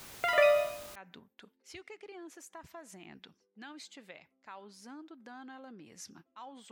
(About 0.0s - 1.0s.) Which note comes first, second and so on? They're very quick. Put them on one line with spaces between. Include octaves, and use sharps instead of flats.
F5 B5 D#5 D5 D#6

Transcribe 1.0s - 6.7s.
adulto. Se o que a criança está fazendo não estiver causando dano a ela mesma, aos